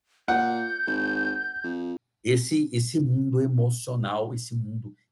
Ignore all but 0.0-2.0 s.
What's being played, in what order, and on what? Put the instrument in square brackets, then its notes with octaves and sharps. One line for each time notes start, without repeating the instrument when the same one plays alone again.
[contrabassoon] A#2 [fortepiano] F#5 [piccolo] G6
[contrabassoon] G#1
F2